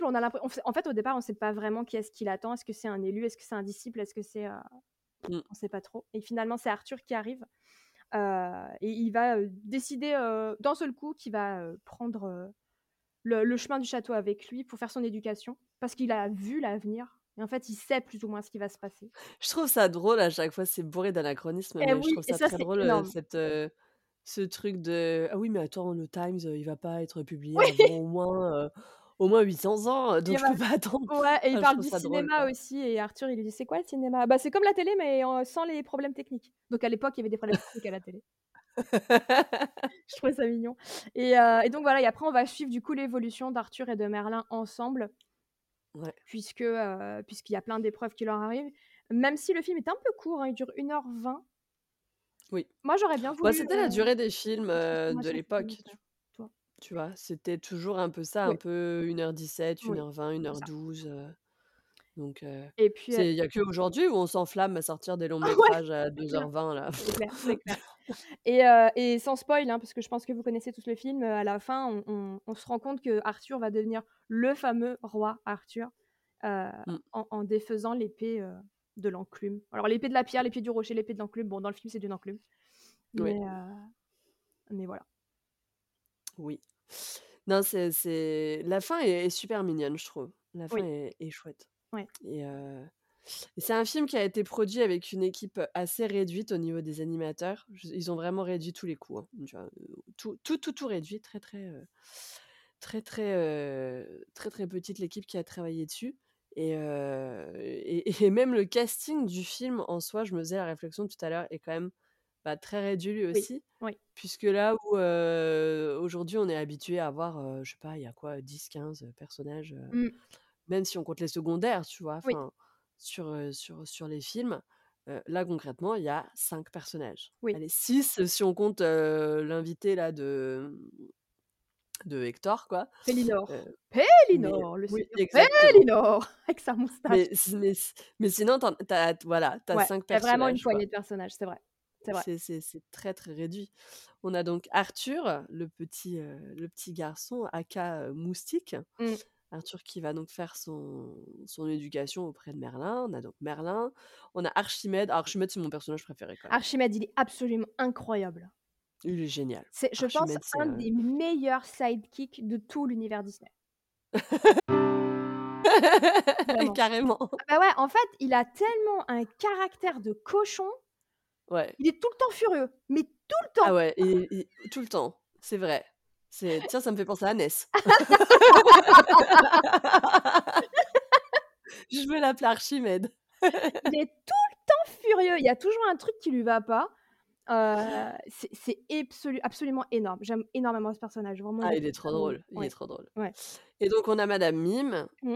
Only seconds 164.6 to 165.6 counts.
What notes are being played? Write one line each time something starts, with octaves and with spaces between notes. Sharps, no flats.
C3 G3 D4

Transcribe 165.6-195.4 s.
Carrément. Ah Bah ouais, en fait, il a tellement un caractère de cochon. Ouais. Il est tout le temps furieux, mais tout le temps. Ah ouais, et, et tout le temps. C'est vrai. C'est... Tiens, ça me fait penser à Ness. Je veux l'appeler Archimède. Il est tout le temps furieux. Il y a toujours un truc qui lui va pas. Euh, c'est, c'est absolu- absolument énorme. J'aime énormément ce personnage. Vraiment, Ah, il est trop drôle. Il ouais. est trop drôle. Ouais. Et donc, on a Madame Mime Mm.